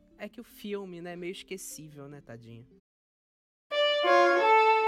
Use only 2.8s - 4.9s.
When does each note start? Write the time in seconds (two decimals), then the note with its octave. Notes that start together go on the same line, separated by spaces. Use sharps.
3.72 D5
4.04 F4 C#5
4.39 A4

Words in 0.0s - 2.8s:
É que o filme, né, é meio esquecível, né, tadinha?